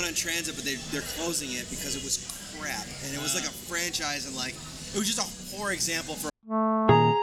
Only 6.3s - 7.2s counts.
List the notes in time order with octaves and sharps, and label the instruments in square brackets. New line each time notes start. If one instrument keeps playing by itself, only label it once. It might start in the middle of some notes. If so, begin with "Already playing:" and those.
[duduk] A3
[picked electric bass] A#2 D#3 A#3 [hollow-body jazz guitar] G#4 [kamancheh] A#5